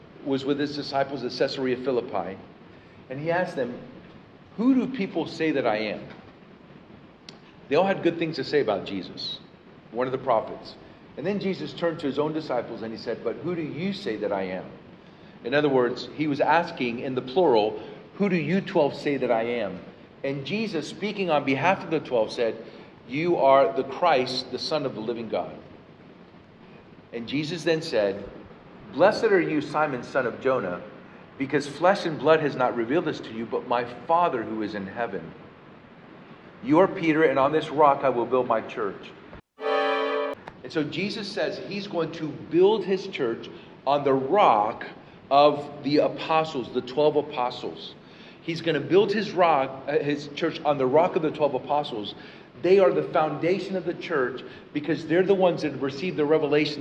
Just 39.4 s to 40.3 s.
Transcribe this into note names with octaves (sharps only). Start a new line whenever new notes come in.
C#4 A4 B4 D5 D#5 G5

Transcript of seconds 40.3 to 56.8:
And so Jesus says he's going to build his church on the rock of the apostles, the 12 apostles. He's going to build his rock, uh, his church on the rock of the 12 apostles. They are the foundation of the church because they're the ones that received the revelation